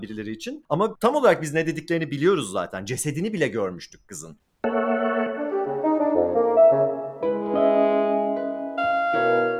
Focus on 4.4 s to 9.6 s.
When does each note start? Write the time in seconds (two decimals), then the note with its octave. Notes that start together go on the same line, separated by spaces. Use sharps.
4.64 A#3 A4 C#5 E5 F#5
5.38 D4
5.52 G4
5.67 C#3
5.84 D#4
6.00 D4
6.15 F2
6.35 A#3
6.57 E5
6.72 C#3
7.23 G#3 E4 B4
7.54 C#4 D#5 E5
8.36 B4
8.78 F5
9.13 B2 E4 A#4 C#5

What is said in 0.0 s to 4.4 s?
birileri için. Ama tam olarak biz ne dediklerini biliyoruz zaten. Cesedini bile görmüştük kızın.